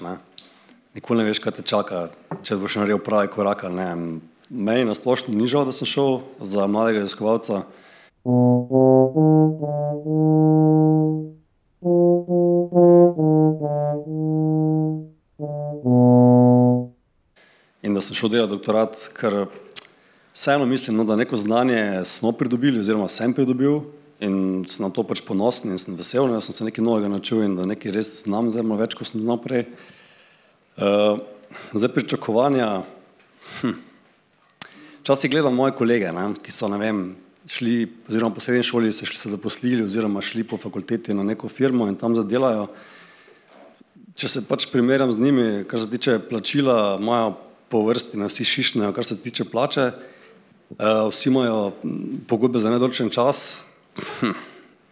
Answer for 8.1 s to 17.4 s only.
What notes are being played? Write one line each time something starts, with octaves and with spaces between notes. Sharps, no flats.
B2
C3
D#3
D3
D#3
F3
F3
F3
D#3
D3
D#3
D3
B2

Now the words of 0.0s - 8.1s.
Ne. Nikoli ne veš, kaj te čaka, če boš naredil pravi korak ali ne. Meni na splošno ni žal, da sem šel za mladega raziskovalca